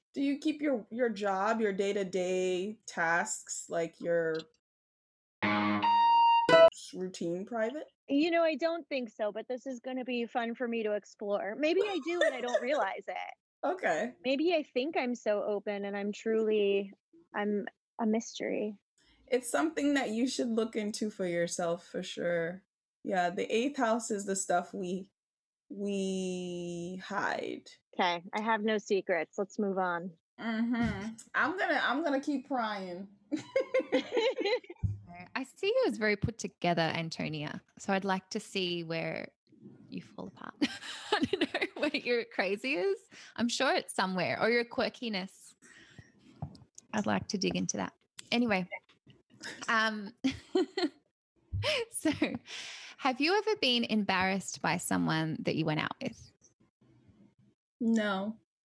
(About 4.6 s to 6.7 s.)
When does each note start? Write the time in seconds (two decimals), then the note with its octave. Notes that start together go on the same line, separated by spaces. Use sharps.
5.43 G#2
5.84 A#5
6.49 B4 E5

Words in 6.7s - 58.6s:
routine, private? You know, I don't think so, but this is going to be fun for me to explore. Maybe I do and I don't realize it. Okay. Maybe I think I'm so open and I'm truly I'm a mystery it's something that you should look into for yourself for sure. Yeah, the eighth house is the stuff we we hide. Okay, I have no secrets. Let's move on. Mm-hmm. I'm gonna I'm gonna keep prying. I see you as very put together, Antonia. So I'd like to see where you fall apart. I don't know where your crazy is. I'm sure it's somewhere, or your quirkiness. I'd like to dig into that. Anyway, um, so, have you ever been embarrassed by someone that you went out with? No.